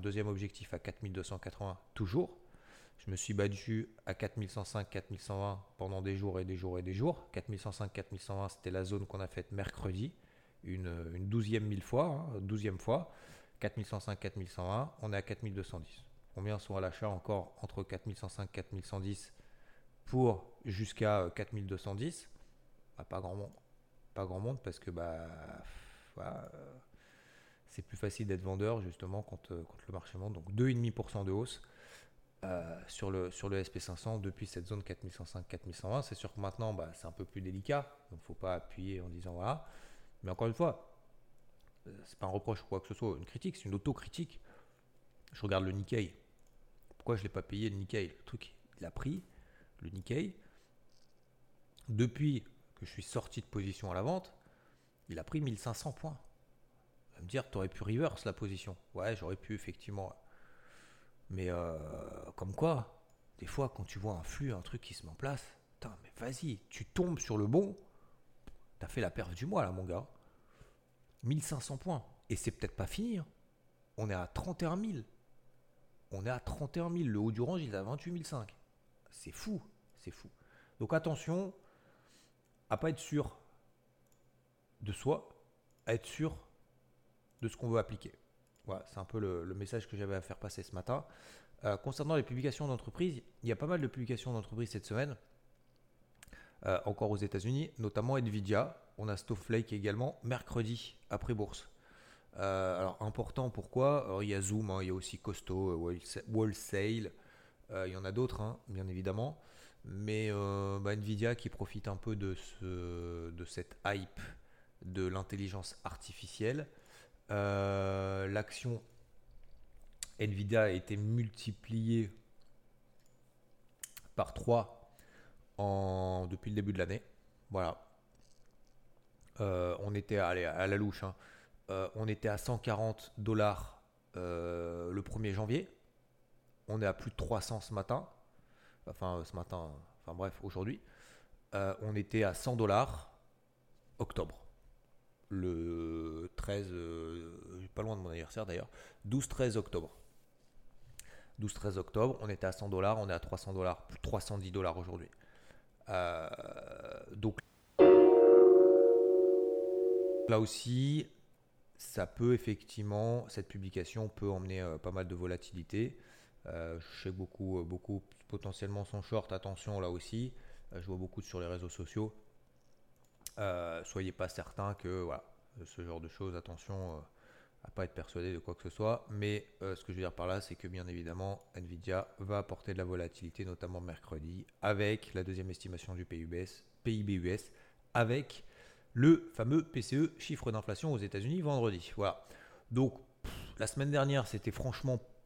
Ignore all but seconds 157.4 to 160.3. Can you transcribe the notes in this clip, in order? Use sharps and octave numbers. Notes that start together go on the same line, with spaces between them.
D#4 F4 F#4 A#4 C#5